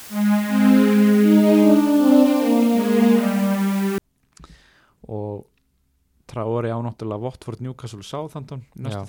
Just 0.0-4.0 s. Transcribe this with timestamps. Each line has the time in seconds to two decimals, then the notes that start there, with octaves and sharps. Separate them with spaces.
0.09 G#3
0.47 C4
0.84 G#3
1.22 D#4
1.59 D4
1.97 C4
2.35 A#3
2.72 G#3
3.10 G3